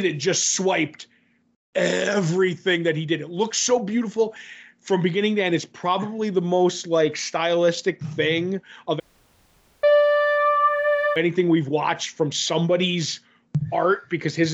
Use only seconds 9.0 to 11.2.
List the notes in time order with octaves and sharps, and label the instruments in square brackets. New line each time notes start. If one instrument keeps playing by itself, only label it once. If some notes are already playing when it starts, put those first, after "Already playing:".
[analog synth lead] D5